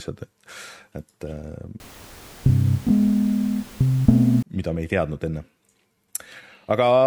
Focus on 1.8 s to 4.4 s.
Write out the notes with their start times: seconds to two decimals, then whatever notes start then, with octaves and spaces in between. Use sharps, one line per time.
2.46 G2 C3
2.86 G#3 A#3 B3
3.80 C3
4.08 B2 A3 B3 C4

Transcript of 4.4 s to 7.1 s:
mida me ei teadnud enne. Aga